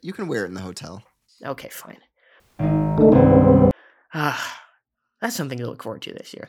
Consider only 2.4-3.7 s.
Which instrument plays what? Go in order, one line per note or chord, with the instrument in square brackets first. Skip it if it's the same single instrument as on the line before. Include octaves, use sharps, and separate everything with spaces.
[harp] G#1 D#4
[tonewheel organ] D3 D#3 A3
[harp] C2 G2 [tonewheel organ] C#3 B3 C4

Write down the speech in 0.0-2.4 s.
You can wear it in the hotel. Okay, fine.